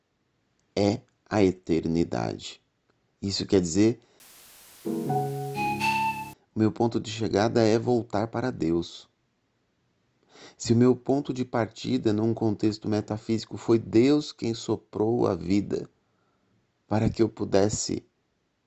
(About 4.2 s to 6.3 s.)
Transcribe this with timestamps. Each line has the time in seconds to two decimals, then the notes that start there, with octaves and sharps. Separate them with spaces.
4.85 E3 G#3 A#3
5.05 C#3 G#4 F#5
5.55 C#2 G#2 G#5
5.80 A5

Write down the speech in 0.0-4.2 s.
é a eternidade. Isso quer dizer,